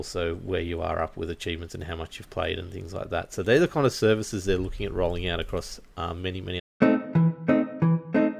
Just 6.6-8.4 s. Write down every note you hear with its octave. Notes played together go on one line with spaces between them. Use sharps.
A3 C4 D#4
E3
A3 C4 D#4
E3
A3 C4 D#4